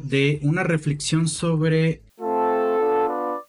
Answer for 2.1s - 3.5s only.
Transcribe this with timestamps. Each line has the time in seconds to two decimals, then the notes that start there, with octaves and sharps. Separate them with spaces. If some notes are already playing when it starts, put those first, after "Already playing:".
2.20 A3 C4 F4 A4
2.79 B3 D4 F4
3.07 B4 D5